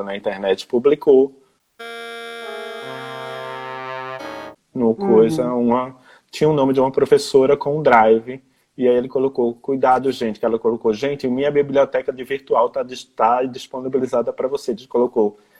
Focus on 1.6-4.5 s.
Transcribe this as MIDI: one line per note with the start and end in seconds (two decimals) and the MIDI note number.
1.80 3.79 58
2.43 2.79 57
2.43 2.79 68
2.83 4.17 48
4.19 4.48 39
4.19 4.48 45
4.19 4.48 61
4.19 4.48 63